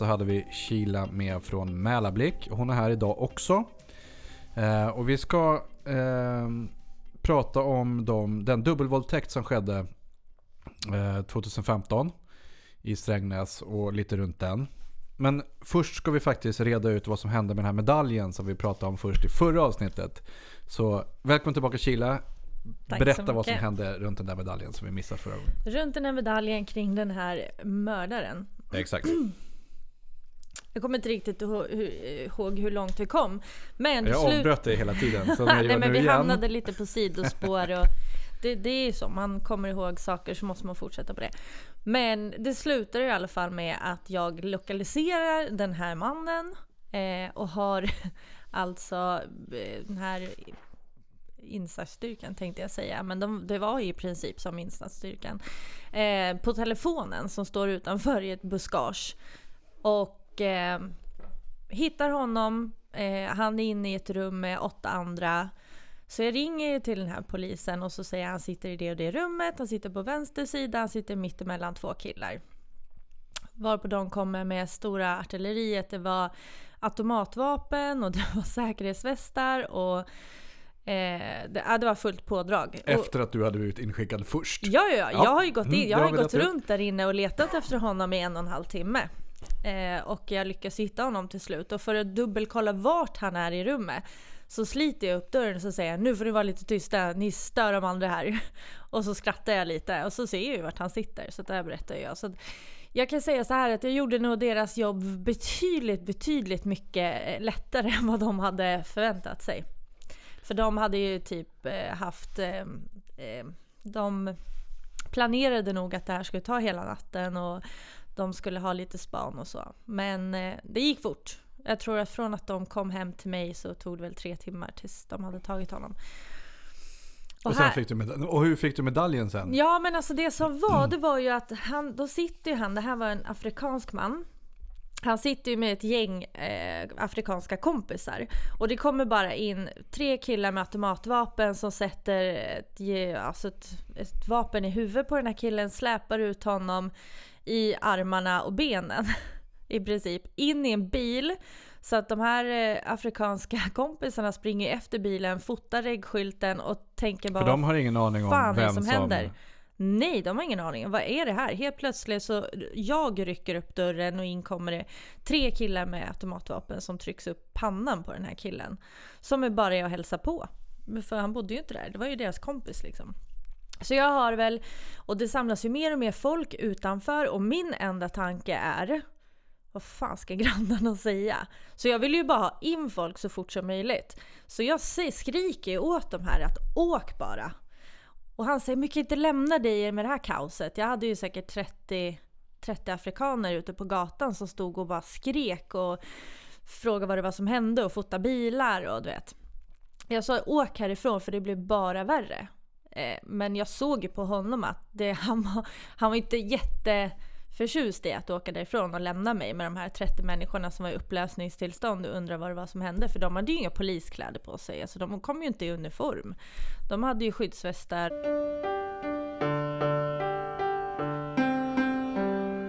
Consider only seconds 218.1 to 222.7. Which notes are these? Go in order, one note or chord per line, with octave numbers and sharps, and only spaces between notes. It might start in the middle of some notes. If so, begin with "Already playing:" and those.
Already playing: D4
D4
G4
D4
D3
D3
G4
G4
D3
C4
C4
G3